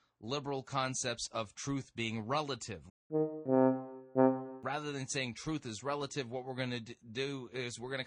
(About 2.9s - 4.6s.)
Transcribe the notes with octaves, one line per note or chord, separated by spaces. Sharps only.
D#3
C3
C3